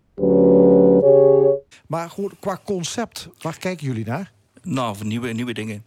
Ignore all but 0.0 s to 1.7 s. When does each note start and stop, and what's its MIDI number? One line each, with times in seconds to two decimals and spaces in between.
0.20 1.00 38
0.20 1.00 54
0.20 1.00 61
0.20 1.00 67
0.20 1.00 71
1.03 1.52 49
1.03 1.52 67
1.03 1.52 68
1.03 1.52 73